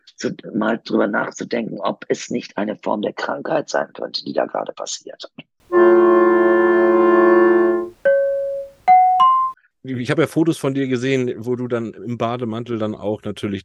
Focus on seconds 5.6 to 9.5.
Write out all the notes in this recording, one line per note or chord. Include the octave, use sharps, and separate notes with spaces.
A2 F#3 A3 E4 F4
C#5
F#5
C6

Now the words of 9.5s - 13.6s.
Ich habe ja Fotos von dir gesehen, wo du dann im Bademantel dann auch natürlich